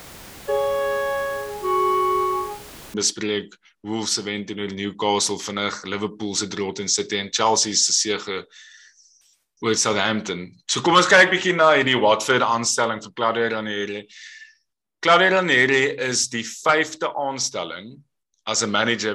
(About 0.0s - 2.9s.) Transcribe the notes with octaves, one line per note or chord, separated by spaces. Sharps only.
G#4 C#5
F#4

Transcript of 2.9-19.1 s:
bespreek, Wolves se wen teen Newcastle vinnig, Liverpool se draw teen City en Chelsea se sege oor Southampton. So kom ons kyk bietjie na hierdie Watford aanstelling vir Claudio Ranieri. Claudio Ranieri is die 5de aanstelling as 'n manager